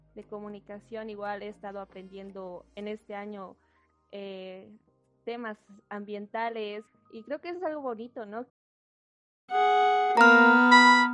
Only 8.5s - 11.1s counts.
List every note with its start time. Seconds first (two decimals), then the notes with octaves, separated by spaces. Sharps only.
9.51 G#4 F#5
10.17 A#3 B3 B4 A#5 F6
10.71 B5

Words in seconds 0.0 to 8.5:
de comunicación, igual he estado aprendiendo en este año eh, temas ambientales y creo que eso es algo bonito, ¿no?